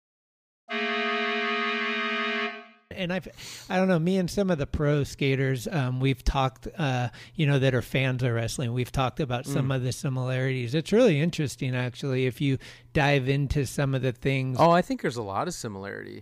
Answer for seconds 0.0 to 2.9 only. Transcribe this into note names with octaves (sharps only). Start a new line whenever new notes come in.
A3 A#3 G#4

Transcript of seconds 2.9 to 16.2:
and and i've i don't know me and some of the pro skaters um, we've talked uh, you know that are fans of wrestling we've talked about some mm. of the similarities. It's really interesting actually if you dive into some of the things. Oh i think there's a lot of similarity.